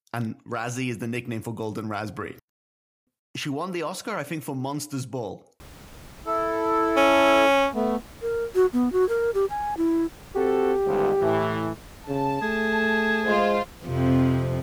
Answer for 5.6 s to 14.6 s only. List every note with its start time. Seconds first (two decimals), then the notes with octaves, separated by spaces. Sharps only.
6.26 E4 A4
6.97 C#4
7.75 A3 B3
8.22 A#4
8.55 F#4
8.73 B3
8.93 F#4
9.09 A#4
9.34 G4
9.50 G#5
9.77 E4
10.35 C4 F#4 G4 A4
10.86 G1 C#2 G#2
11.21 A2 E3
12.08 C#3 A5
12.42 A3 G#4
13.27 G#3 F4 C5
13.85 F2 C3 F3